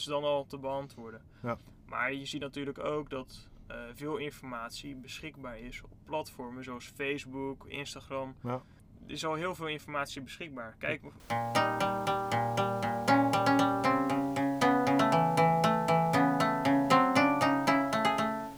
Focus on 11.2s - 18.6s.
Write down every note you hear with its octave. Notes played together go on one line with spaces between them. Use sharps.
A#2
G3 D#4
G3
G3
A#2
G3
A#2
A#2 C#4
G3
C#4
G3
C#3 C4
C#3
C#3
C#3 B3
C#3
A3
E3
E3
A3
E3
C#3 B3
A3
C#3
F#3 C4
C#3 D4
C#3 D#4
C#3 E4
A3
G#4
A3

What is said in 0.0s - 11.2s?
is dan al te beantwoorden. Ja. Maar je ziet natuurlijk ook dat eh, veel informatie beschikbaar is op platformen zoals Facebook, Instagram. Ja. Er is al heel veel informatie beschikbaar. Kijk,